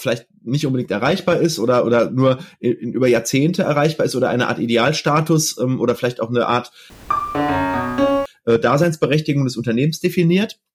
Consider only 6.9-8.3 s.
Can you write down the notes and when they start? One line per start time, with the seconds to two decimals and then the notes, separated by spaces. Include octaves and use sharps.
7.10 D6
7.35 D3
7.48 F#2
7.73 B2
7.98 C#4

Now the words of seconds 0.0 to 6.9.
vielleicht nicht unbedingt erreichbar ist oder oder nur in über Jahrzehnte erreichbar ist oder eine Art Idealstatus ähm, oder vielleicht auch eine Art